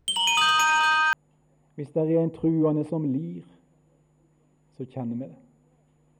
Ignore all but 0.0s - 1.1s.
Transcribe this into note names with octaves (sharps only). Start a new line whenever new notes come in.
G7
A#5 F#7
D#7
D#6 G6 F#7
F#7
A#5 D#7
D#6 G6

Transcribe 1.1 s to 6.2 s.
Hvis det er en truende som lir, så kjenner vi det.